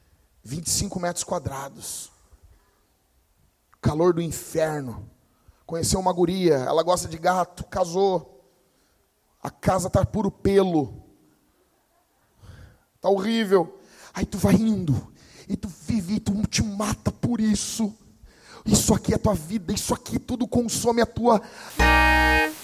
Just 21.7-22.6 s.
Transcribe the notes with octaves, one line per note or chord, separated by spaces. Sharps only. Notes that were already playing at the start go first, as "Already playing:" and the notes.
B1 D#4 A#4 D5 G5 G#5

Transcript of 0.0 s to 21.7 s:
25 metros quadrados. Calor do inferno. Conheceu uma guria, ela gosta de gato, casou. A casa tá puro pelo. Tá horrível. Aí tu vai indo. E tu vive, e tu te mata por isso. Isso aqui é a tua vida, isso aqui tudo consome a tua